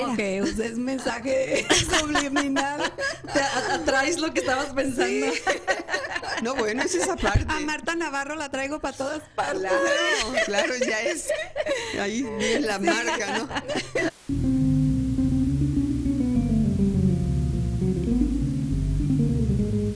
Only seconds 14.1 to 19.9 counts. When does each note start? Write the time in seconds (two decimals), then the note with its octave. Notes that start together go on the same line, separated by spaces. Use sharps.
14.29 F1 E2 B2 C#4
14.44 C4
14.58 G#1 G2 D3
14.88 B1 A#2
15.17 E1 E2 C#3 C4
15.32 C4
15.46 C#2 C#3 C#4
15.61 D4
15.76 C2 B2 C#4
15.90 D4
16.05 C2 B2 C#4
16.20 B3
16.35 G1 G2 D3 A#3
16.49 A3
16.64 G1 F2 C3 G3
16.79 G3
16.93 F1 F2 C#3 F#3
17.09 F3
17.23 C#2 B2
17.53 C2 A#2 F3
17.81 C#2 C3 F#3
17.96 F3
18.07 A#3
18.11 G#1 G#2 B3
18.21 D4
18.31 C#4
18.40 D2 C3
18.70 G1 F2 C3
18.99 G1 G2 D3 D4
19.10 C4
19.19 A#3
19.29 C#2 B2 A#3
19.39 A3
19.49 G3
19.59 A1 G#2 G#3
19.73 G#3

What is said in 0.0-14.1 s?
Como que es mensaje subliminal. Atraes lo que estabas pensando. No, bueno, es esa parte. A Marta Navarro la traigo para todas partes. Claro, claro, ya es. Ahí viene la marca, ¿no?